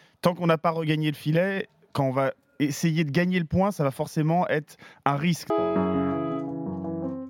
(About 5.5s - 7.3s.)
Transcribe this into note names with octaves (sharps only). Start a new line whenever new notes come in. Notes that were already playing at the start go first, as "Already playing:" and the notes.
Already playing: E4 G#4
F#1
F#2
C#3
E3
C#3
E3
F#2
E3
C4